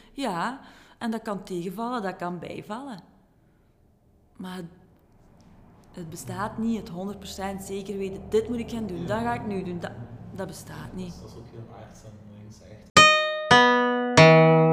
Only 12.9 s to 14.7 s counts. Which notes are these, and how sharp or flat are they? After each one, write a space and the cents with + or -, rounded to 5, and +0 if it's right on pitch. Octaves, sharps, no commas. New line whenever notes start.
D#5 -15
B3 -10
E3 -45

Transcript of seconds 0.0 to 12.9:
Ja, en dat kan tegenvallen, dat kan bijvallen. Maar het, bestaat niet, het 100% zeker weten, dit moet ik gaan doen, dat ga ik nu doen. Dat, dat bestaat niet. Dat is ook heel aardig en gezegd.